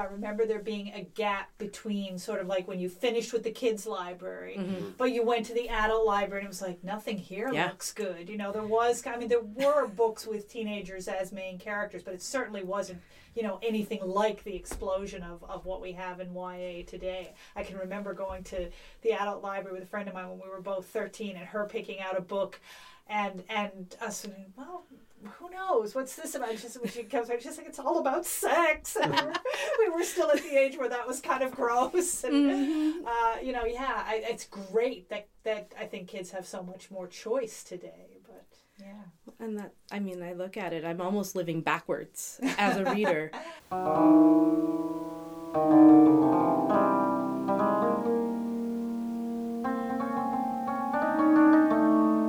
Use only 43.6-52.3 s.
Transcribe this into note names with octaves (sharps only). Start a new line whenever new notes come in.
F#3
D#3
E3
D#3
D3
D3
C#3
C3
F3
E3
G3 G#3
G3
G#3
A#3
A#3
C4
C4
C#4
C4
C4
C#4
D4
D#4
C#4
D4
D#4
A3